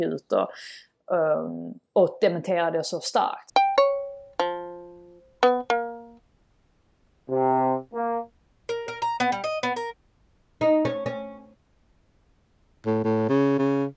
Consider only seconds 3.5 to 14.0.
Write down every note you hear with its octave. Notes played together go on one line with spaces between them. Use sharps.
G5
C#5
F3
B3
A#3
C3
A#3
A#4
A#4
A#5
B3
G3
D#5
B3
A#4
D#4
C#4
C#4
A2
A2
C#3
C#3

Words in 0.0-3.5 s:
ut och, um, och dementerade så starkt.